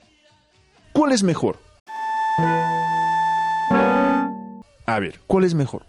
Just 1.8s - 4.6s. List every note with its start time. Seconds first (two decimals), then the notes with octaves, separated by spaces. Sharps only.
1.92 A5
2.38 E3 B4
3.71 G3 A#3 B3 C#4 C#5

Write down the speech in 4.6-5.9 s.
A ver, ¿cuál es mejor?